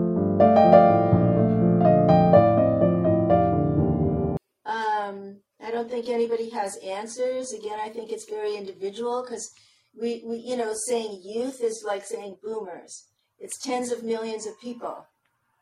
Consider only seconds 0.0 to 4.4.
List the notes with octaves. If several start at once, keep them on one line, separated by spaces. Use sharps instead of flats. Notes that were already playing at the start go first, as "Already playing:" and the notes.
Already playing: F3 A3
G2
A3 D5 F5
D#5 G5
F3
D5 F5
A2
A#1
A3
F3
F5
D3 D#5
F2 D#5 G5
A2 D5 F5
C4 D#5
F3 D5
A2 D#5
F1 D5 F5
D3
D#2
F1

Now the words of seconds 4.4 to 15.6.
Um, I don't think anybody has answers. Again, I think it's very individual because we, we, you know, saying youth is like saying boomers. It's tens of millions of people